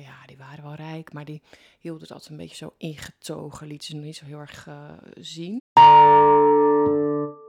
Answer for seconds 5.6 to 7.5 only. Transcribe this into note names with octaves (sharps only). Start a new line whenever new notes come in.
D3 A#5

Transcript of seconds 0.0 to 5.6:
ja, die waren wel rijk, maar die hielden het altijd een beetje zo ingetogen, lieten ze niet zo heel erg uh, zien.